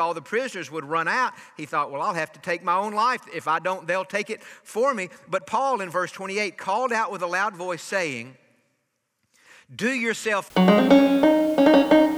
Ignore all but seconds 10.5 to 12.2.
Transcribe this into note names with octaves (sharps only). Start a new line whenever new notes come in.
F#3
G#3
C4
C#4
D#4
C#4
D#4
C#4
D#4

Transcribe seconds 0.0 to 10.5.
all the prisoners would run out. He thought, well, I'll have to take my own life. If I don't, they'll take it for me. But Paul in verse 28 called out with a loud voice, saying, Do yourself